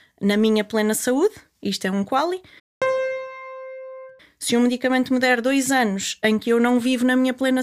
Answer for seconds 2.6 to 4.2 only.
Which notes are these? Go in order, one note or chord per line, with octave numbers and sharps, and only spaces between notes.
C5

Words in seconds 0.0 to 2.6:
na minha plena saúde, isto é um quali.